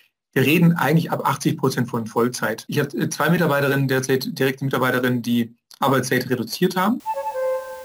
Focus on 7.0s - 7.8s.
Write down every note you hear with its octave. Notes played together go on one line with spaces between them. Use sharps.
A5
C#5
A5
C5